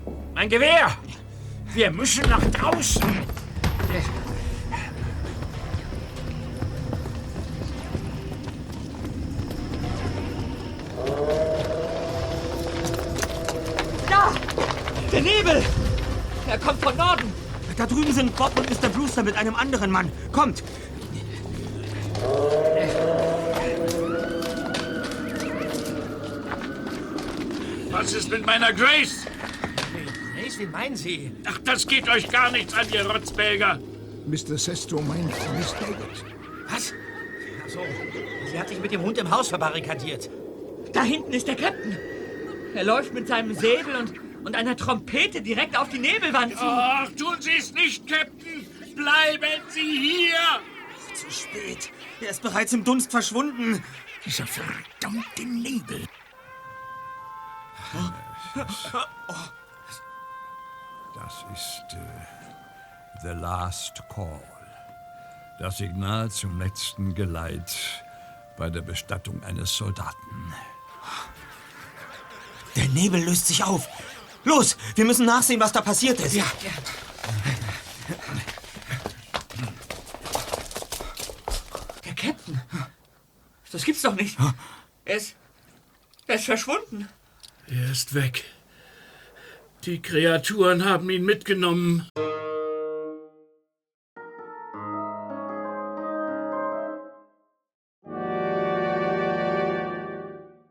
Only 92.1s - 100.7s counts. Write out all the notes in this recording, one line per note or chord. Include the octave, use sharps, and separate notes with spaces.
D#3
A#4
A4
G#2
E5
C#4
G#4
C5
D#4
C#3
C5
E5
D#2 G#2 F3 F#4 G4 D5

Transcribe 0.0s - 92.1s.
Mein Gewehr! Wir müssen nach draußen! Da! Nebel! Er kommt von Norden! Da drüben sind Bob und Mr. Brewster mit einem anderen Mann. Kommt! Was ist mit meiner Grace? Grace, wie meinen Sie? Ach, das geht euch gar nichts an, ihr Rotzbälger. Mr. Sesto meint Miss Daggett. Was? Ach so, sie hat sich mit dem Hund im Haus verbarrikadiert. Da hinten ist der Captain! Er läuft mit seinem Säbel und, und einer Trompete direkt auf die Nebelwand zu. Ach, tun Sie es nicht, Captain. Bleiben Sie hier. Zu spät. Er ist bereits im Dunst verschwunden. Dieser verdammte Nebel. Das ist äh, The Last Call. Das Signal zum letzten Geleit bei der Bestattung eines Soldaten. Der Nebel löst sich auf. Los, wir müssen nachsehen, was da passiert ist. Ja. Der Captain! Das gibt's doch nicht! Er ist. Er ist verschwunden! Er ist weg. Die Kreaturen haben ihn mitgenommen.